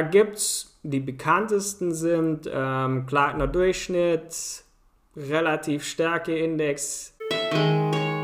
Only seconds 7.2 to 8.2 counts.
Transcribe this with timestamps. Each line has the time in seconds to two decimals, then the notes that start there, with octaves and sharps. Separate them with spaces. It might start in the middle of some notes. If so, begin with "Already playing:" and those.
Already playing: A4
7.31 E5
7.51 D#3 G#3
7.93 C#5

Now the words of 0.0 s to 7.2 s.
gibt es die bekanntesten sind ähm, Kleidner Durchschnitt, relativ Stärkeindex,